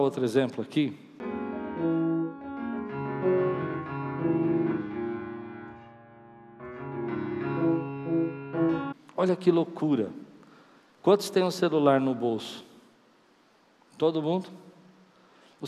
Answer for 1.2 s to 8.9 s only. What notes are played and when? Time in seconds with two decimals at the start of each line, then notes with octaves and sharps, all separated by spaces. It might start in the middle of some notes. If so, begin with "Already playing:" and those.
Already playing: F#3 G#3 A#3 B3
1.28 C#4
1.52 D#4
1.64 D#4
1.77 E3 C#4
2.41 C#4
2.57 A#3
2.73 G#3
2.89 C#3
3.05 B2
3.22 B2 F#3
3.37 D#3
3.54 E3
3.70 D#3
3.86 C#3
4.02 B2
4.19 A#2 E3
4.43 A#2
4.66 G#2
4.91 A#2
5.16 A#2
6.60 B2
6.76 C#3
6.92 A#2
7.08 G#2
7.25 A#2
7.41 C#3
7.57 E3
8.06 E3
8.53 D#3 E3
8.69 C#4